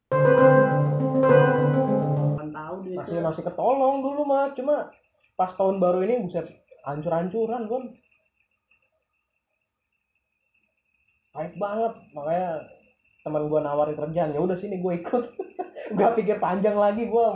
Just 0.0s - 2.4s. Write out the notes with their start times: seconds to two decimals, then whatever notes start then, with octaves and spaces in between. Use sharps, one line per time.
0.12 D3 C5
0.25 C4 B4
0.38 D3 C4 C5
0.56 G#3
0.71 D3
0.86 D3
1.00 C4
1.15 C4
1.23 C5
1.29 D3 B3 B4
1.43 C4
1.58 D3
1.74 C4
1.88 G#3
2.02 D3
2.17 D3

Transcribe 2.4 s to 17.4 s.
apa tahu masih masih ketolong dulu mah. Cuma pas tahun baru ini buset hancur-hancuran kan baik banget makanya teman gua nawarin kerjaan ya udah sini gue ikut gak pikir panjang lagi gua